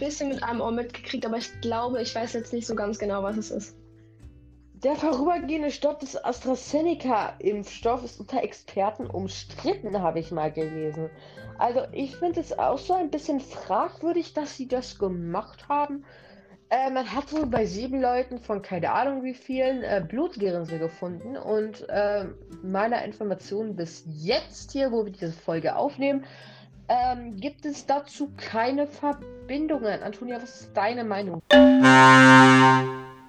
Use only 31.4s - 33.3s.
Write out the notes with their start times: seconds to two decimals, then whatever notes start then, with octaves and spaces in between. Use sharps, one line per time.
31.51 C4 D5
31.82 C3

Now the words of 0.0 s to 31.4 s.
bisschen mit einem Ohr mitgekriegt, aber ich glaube, ich weiß jetzt nicht so ganz genau, was es ist. Der vorübergehende Stopp des AstraZeneca-Impfstoffs ist unter Experten umstritten, habe ich mal gelesen. Also ich finde es auch so ein bisschen fragwürdig, dass sie das gemacht haben. Äh, man hat wohl bei sieben Leuten von keine Ahnung wie vielen äh, Blutgerinnsel gefunden und äh, meiner Information bis jetzt hier, wo wir diese Folge aufnehmen, ähm, gibt es dazu keine Verbindungen. Antonia, was ist deine Meinung